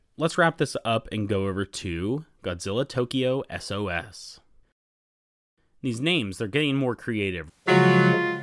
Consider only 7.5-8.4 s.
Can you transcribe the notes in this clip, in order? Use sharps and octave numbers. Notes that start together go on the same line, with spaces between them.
C#3 F3 F#3 G#3 F4